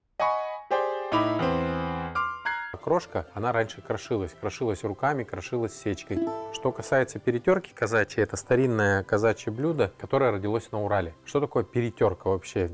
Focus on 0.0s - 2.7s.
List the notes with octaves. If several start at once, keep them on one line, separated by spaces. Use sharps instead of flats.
D#5 F#5 G#5 B5 C#6
G4 G#4 C5 D5 G5
A2 D#4 E4 B5 D6 F7
E2 E3 C4
C6 D6 F6
A#5 F#6 G#6 C7